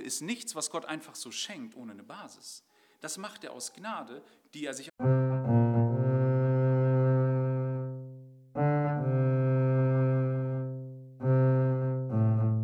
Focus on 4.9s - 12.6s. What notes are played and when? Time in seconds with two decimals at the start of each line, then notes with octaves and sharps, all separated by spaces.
5.01 C3
5.46 A#2
5.90 C3
8.56 D3
9.00 C3
11.23 C3
12.10 A2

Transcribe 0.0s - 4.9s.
ist nichts, was Gott einfach so schenkt, ohne eine Basis. Das macht er aus Gnade, die er sich